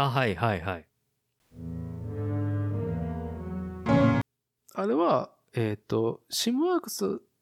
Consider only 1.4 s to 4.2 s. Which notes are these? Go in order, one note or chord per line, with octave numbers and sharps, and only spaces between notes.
E2 A2
G#2 D3
E2 A#3
F#3
A1 E2 A#2 C#3 C#4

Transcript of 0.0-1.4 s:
あ、はいはいはい。